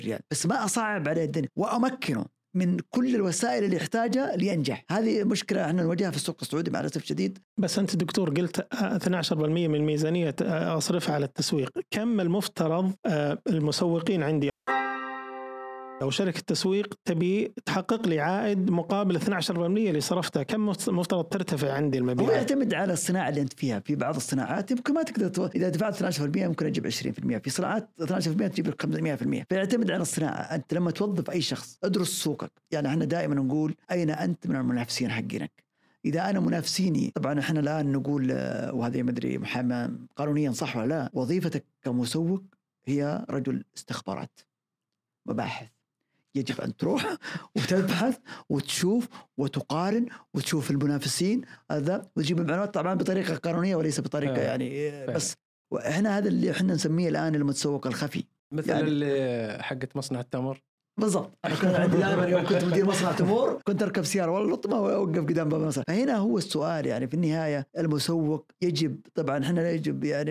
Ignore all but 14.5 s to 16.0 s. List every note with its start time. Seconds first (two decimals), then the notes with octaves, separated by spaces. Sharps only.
14.67 C4 G4 A#5 E6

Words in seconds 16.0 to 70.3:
أو شركة تسويق تبي تحقق لي عائد مقابل 12% اللي صرفتها، كم مفترض ترتفع عندي هو المبيعات؟ يعتمد على الصناعة اللي أنت فيها. في بعض الصناعات يمكن ما تقدر تو... إذا دفعت 12% ممكن أجيب 20% في صناعات 12% تجيب لك 100% فيعتمد على الصناعة. أنت لما توظف أي شخص ادرس سوقك. يعني إحنا دائما نقول أين أنت من المنافسين حقينك؟ إذا أنا منافسيني طبعا إحنا الآن نقول آه، وهذا ما أدري قانونيا صح ولا لا؟ وظيفتك كمسوق هي رجل استخبارات مباحث. يجب أن تروح وتبحث وتشوف وتقارن وتشوف المنافسين. هذا وتجيب المعلومات طبعا بطريقة قانونية وليس بطريقة آه، يعني آه، بس. إحنا هذا اللي إحنا نسميه الآن المتسوق الخفي. مثل يعني- حقت مصنع التمر. بالضبط. أنا كان عندي دائما يوم كنت مدير مصنع تمور كنت أركب سيارة والله ما اوقف قدام باب المصنع فهنا هو السؤال يعني في النهاية المسوق يجب طبعا إحنا يجب يعني